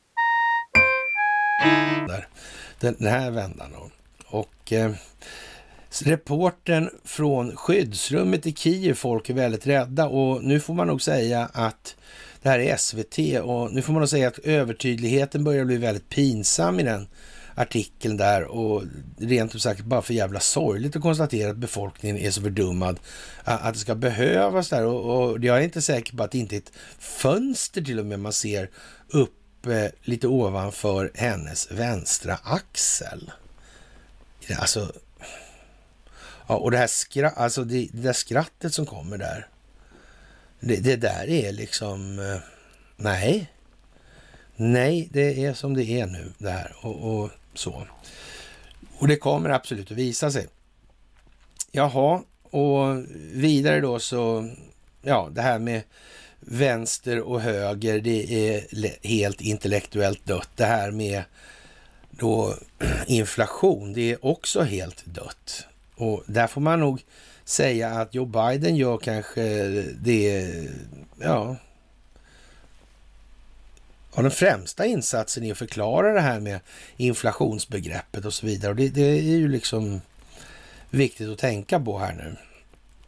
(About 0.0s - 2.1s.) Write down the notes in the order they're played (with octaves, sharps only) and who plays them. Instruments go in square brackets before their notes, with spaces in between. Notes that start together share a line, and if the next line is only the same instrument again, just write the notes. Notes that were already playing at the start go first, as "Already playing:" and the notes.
[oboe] A#5
[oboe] C5 [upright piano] D7
[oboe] G#5
[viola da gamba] D3 D#4 E4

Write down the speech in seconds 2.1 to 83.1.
där den, den här vändan. Då. Och eh, Reporten från skyddsrummet i Kiev, folk är väldigt rädda. Och nu får man nog säga att det här är SVT och nu får man nog säga att övertydligheten börjar bli väldigt pinsam i den artikeln där. Och rent ut sagt bara för jävla sorgligt att konstatera att befolkningen är så fördummad att det ska behövas där. Och, och jag är inte säker på att det inte är ett fönster till och med man ser uppe eh, lite ovanför hennes vänstra axel. Alltså Ja, och det här skra alltså det, det där skrattet som kommer där. Det, det där är liksom... Eh, nej. Nej, det är som det är nu det här och, och så. Och det kommer absolut att visa sig. Jaha, och vidare då så, ja, det här med vänster och höger, det är helt intellektuellt dött. Det här med då inflation, det är också helt dött. Och där får man nog säga att Joe Biden gör kanske det, ja, och den främsta insatsen är att förklara det här med inflationsbegreppet och så vidare. Och det, det är ju liksom viktigt att tänka på här nu.